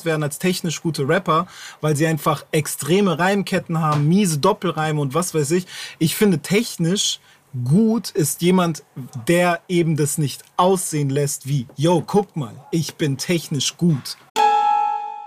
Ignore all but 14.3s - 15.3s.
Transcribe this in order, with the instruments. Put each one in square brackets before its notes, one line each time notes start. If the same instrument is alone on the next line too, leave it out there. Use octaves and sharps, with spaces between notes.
[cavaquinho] A4 G#5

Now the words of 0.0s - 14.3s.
werden als technisch gute Rapper, weil sie einfach extreme Reimketten haben, miese Doppelreime und was weiß ich. Ich finde technisch gut ist jemand, der eben das nicht aussehen lässt wie, yo, guck mal, ich bin technisch gut.